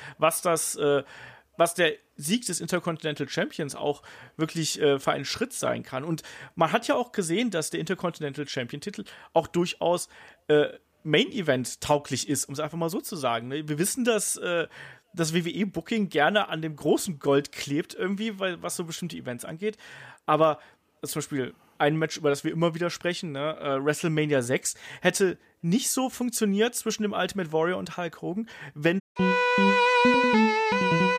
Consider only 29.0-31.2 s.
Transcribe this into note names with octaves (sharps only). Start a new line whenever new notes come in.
F#3 B4
G3
B3
C4
B3
A3 A4
G3 B4
F#3
E3
F#3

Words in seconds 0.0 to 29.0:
was das, äh, was der Sieg des Intercontinental Champions auch wirklich äh, für einen Schritt sein kann. Und man hat ja auch gesehen, dass der Intercontinental Champion Titel auch durchaus äh, Main Event tauglich ist, um es einfach mal so zu sagen. Ne? Wir wissen, dass äh, das WWE Booking gerne an dem großen Gold klebt irgendwie, weil was so bestimmte Events angeht. Aber zum Beispiel ein Match, über das wir immer wieder sprechen, ne? äh, WrestleMania 6, hätte nicht so funktioniert zwischen dem Ultimate Warrior und Hulk Hogan, wenn